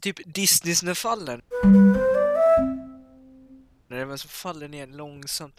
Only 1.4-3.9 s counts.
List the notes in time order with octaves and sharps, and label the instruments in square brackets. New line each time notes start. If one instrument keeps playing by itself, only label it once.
[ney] B4
[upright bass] G3
[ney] B4
[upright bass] B3 [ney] C5
[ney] D5
E5
[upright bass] C4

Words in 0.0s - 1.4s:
typ Disney-snöfallen,